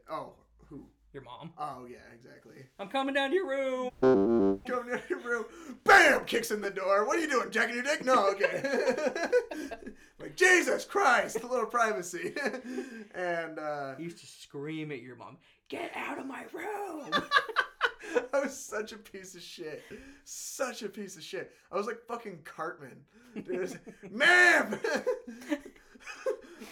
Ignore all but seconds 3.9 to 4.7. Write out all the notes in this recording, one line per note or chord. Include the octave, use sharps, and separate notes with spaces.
C3
G2
A#2
G2